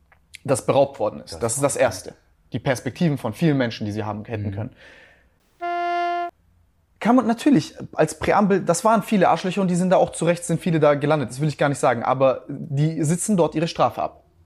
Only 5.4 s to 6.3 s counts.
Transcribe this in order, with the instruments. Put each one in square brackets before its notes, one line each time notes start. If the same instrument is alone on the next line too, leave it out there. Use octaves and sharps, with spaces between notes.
[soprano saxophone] F4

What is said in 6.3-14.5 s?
Kann man natürlich als Präambel, das waren viele Arschlöcher und die sind da auch zu Recht, sind viele da gelandet, das will ich gar nicht sagen, aber die sitzen dort ihre Strafe ab.